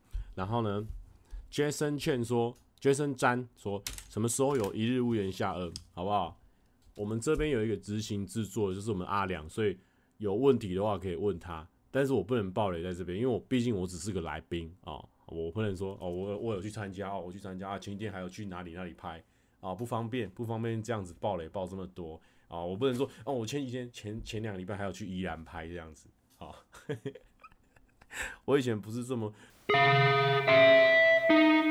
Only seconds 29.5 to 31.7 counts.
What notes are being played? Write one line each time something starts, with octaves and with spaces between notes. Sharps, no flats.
G#4 F5
E5 C6
D#4